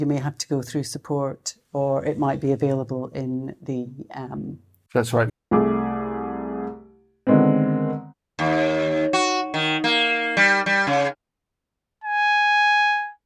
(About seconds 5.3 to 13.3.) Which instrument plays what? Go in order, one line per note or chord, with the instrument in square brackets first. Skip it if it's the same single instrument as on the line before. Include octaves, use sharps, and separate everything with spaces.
[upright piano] C2 A3 G#4 D6
D3 D#3 G#3 B3 C4
[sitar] D#2
F#4
D#3
A#3
G3
G3
C#3
[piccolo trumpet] G#5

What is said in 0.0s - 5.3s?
You may have to go through support, or it might be available in the. Um, That's right.